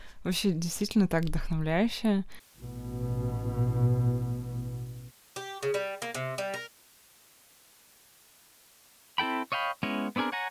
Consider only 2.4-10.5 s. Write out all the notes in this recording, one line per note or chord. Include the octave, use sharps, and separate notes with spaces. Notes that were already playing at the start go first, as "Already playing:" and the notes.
A1 B2
G4
C#3
G3
A#3
C3
G3
A#4
C4 E4 A4 G5 B5
C#5 D#5 F5 G5 B5
G#3 B3 C#4 E4
B3 C4 D4 G#4 A#4
C#5 F#5 G#5 A#5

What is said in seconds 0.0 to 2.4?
вообще действительно так вдохновляюще.